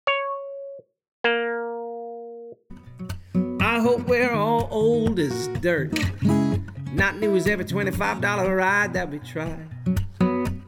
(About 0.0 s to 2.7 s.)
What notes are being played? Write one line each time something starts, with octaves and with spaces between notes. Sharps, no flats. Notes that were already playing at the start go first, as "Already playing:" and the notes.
C#5
A#3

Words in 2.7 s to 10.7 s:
I hope we're all old as dirt, not new as every $25 ride that we try.